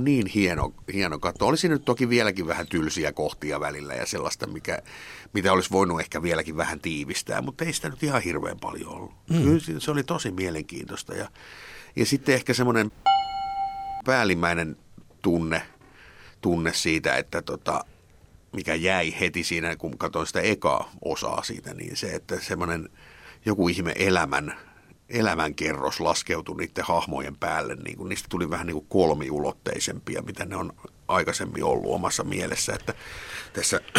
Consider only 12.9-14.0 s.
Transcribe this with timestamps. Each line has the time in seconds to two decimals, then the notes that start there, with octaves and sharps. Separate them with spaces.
13.06 G5